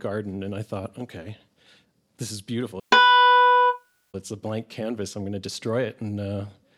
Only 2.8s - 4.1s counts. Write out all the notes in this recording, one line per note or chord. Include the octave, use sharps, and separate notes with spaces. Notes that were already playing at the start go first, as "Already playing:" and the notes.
B4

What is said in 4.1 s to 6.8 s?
It's a blank canvas. I'm going to destroy it and, uh,